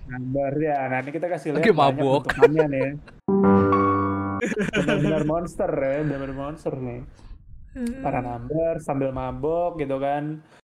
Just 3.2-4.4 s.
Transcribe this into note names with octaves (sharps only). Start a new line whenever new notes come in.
G3
G2
G2
C#6